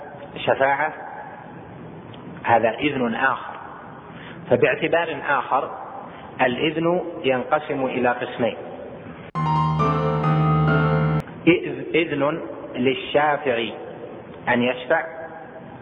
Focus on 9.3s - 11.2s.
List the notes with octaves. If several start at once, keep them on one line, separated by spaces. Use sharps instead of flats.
D#2 C6
A#5
C6
D3 A3 C4 D6
D#2 D#6
D3 A3 C4 F6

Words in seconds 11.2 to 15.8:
إذن للشافع أن يشفع؟